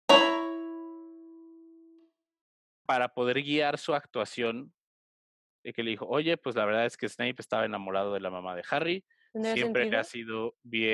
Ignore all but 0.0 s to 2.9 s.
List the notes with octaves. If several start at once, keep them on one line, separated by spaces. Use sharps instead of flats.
E4 C#5 A#5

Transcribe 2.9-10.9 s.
para poder guiar su actuación, de que le dijo, oye, pues la verdad es que Snape estaba enamorado de la mamá de Harry, ¿Tendría siempre le, ha sido